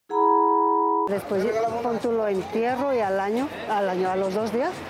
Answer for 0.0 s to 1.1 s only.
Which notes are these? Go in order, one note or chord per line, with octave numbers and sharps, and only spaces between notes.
E4 G#4 F#5 A#5 B5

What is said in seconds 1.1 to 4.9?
después, pon tú lo entierro y al año, al año, a los dos días,